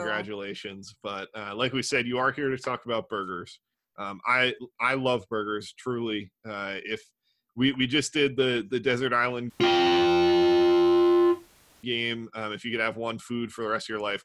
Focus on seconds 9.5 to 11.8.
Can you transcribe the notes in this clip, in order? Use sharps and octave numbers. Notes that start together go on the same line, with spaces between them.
F4 G5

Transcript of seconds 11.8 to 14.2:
game. Um, if you could have one food for the rest of your life,